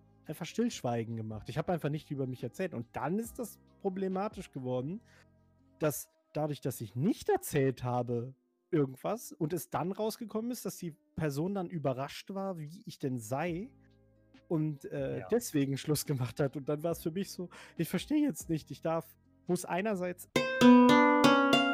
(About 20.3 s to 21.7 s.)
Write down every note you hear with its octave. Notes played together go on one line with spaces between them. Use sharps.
C5
B3
D4
C#4
F5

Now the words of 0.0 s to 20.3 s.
einfach Stillschweigen gemacht. Ich habe einfach nicht über mich erzählt. Und dann ist das problematisch geworden, dass dadurch, dass ich nicht erzählt habe, irgendwas und es dann rausgekommen ist, dass die Person dann überrascht war, wie ich denn sei und äh, Ja. deswegen Schluss gemacht hat. Und dann war es für mich so, ich verstehe jetzt nicht, ich darf, muss einerseits